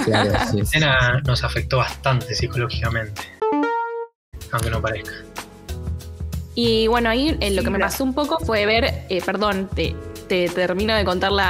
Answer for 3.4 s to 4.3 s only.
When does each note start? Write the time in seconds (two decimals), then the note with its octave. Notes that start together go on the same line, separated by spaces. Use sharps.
3.42 A4
3.52 D4
3.63 A#4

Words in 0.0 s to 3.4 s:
La escena nos afectó bastante psicológicamente,